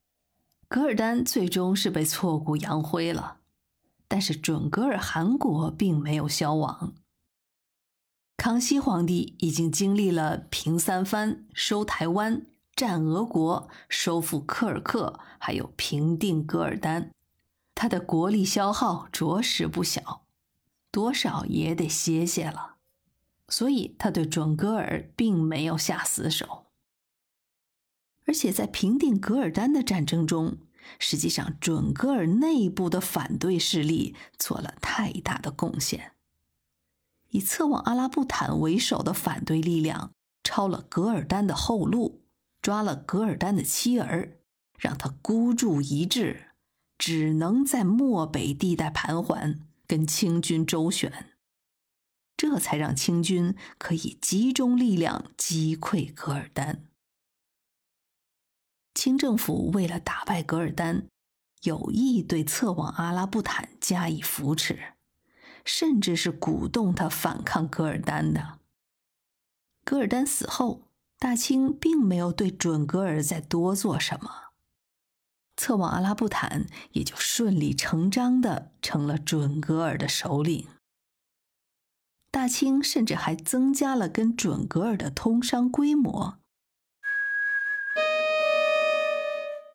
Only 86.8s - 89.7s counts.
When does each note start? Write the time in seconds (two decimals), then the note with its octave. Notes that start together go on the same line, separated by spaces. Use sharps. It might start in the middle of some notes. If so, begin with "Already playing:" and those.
87.04 G#6
87.97 D#5
88.40 D5